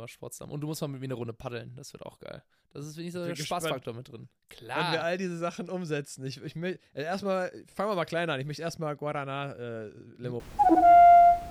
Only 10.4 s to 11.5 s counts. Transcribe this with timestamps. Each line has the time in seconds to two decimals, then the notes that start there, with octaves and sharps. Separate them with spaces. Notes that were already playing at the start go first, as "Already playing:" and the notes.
10.59 G#5
10.65 F#5
10.70 E4
10.76 F#5
10.81 F5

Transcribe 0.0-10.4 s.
mal Sport zusammen. Und du musst mal mit mir eine Runde paddeln. Das wird auch geil. Das ist, finde ich, so der Spaßfaktor mit drin. Klar. Wenn wir all diese Sachen umsetzen. Ich, ich äh, erstmal, fangen wir mal klein an. Ich möchte erstmal Guarana-Limo